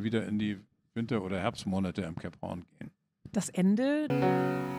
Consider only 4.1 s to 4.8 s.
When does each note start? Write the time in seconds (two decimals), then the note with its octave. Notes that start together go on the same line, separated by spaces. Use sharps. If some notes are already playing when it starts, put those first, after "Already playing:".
Already playing: C#3 B3
4.22 F#3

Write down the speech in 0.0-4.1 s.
wieder in die Winter- oder Herbstmonate am Kap Horn gehen. Das Ende